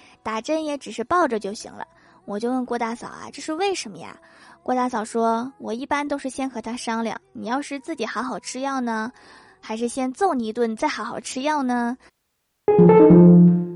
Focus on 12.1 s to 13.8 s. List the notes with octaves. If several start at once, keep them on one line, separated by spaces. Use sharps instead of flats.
G#4
F3
A4
D#4
F3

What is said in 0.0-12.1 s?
打针也只是抱着就行了。我就问郭大嫂啊，这是为什么呀？郭大嫂说，我一般都是先和他商量，你要是自己好好吃药呢，还是先揍你一顿再好好吃药呢？